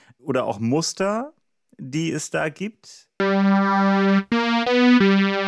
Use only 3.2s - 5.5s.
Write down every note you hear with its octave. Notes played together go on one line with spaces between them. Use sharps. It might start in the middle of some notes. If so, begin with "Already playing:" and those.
Already playing: G3
A#3
B3
G3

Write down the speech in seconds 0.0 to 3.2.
oder auch Muster, die es da gibt.